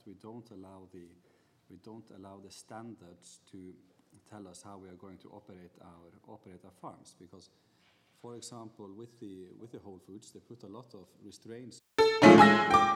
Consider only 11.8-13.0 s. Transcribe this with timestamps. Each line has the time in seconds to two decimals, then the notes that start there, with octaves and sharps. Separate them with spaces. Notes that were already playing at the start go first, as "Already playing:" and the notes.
11.98 A4
12.22 A#2 F3 G#3 A3 C#4 D#4
12.38 G#3 G#5 E6 A#6
12.71 G5 D6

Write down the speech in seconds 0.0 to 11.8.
we don't allow the we don't allow the standards to tell us how we are going to operate our operate our farms because. For example, with the with the Whole Foods, they put a lot of restraints